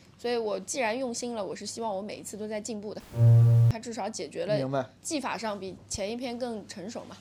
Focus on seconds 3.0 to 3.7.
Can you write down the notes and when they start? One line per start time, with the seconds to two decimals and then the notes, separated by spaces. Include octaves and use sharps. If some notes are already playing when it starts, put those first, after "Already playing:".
3.11 A#2